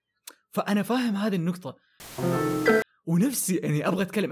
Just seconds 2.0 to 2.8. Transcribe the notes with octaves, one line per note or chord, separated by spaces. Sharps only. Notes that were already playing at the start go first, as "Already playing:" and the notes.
C3 F3
D#3 A4
A3 A4 G6 B6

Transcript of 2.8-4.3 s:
ونفسي يعني أبغى أتكلم.